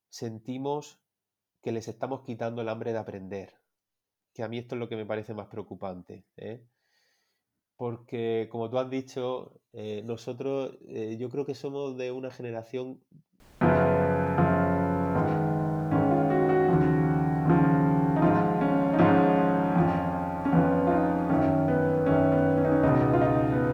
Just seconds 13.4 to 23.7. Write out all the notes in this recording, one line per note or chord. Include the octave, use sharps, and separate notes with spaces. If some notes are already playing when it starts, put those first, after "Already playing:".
F#2 C#3 F3 B3
F#2 C#3 F3
G#2 D#3
G#2 D#3 C#4
F4
F#4
F#4
D#2 C#3 F3
D#2 C#3 F3
D#4
G#2 F3 F4
C#4
D#4
G#2 F3 C#4
F2 F3
C#4
F2 F3 B3
F4
D#4
F#2 D#3 C#4
B3
F#2 D#3 C#4
B3
C#4
D#4
C#4
C#2 B2 D#4
F4
D#4
B3